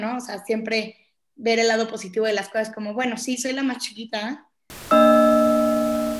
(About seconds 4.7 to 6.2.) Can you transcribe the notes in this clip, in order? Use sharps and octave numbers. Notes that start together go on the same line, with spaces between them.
A#3 D4 D#5 E6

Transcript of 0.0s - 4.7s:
¿no? O sea, siempre ver el lado positivo de las cosas como, bueno, sí, soy la más chiquita,